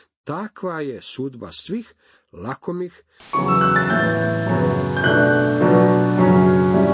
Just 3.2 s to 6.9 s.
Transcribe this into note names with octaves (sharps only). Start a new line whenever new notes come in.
E2 C#3 F#3 B3 C#6
E6
F#6
A6
A2 E3 B3 G6
F#2 C#3 F#3 B3
G6
B2 A3 D4 F#6
B2 F#3 B3 D4
F#2 C#3 F#3 C#4
A2 G3 C#4